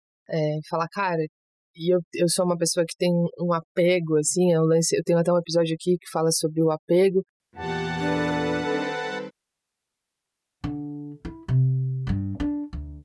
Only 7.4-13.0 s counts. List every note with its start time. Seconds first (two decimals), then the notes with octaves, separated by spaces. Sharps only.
7.56 E2 A#2 G4 F#5 A5
7.99 D4 A4 B4
8.68 D#3 G3 C4
10.64 D3
11.25 E4
11.48 C3
12.07 G2 G3
12.40 D4
12.73 D2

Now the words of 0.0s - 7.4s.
É, falar, cara, e eu, eu sou uma pessoa que tem um apego, assim, é lance, eu tenho até um episódio aqui que fala sobre o apego,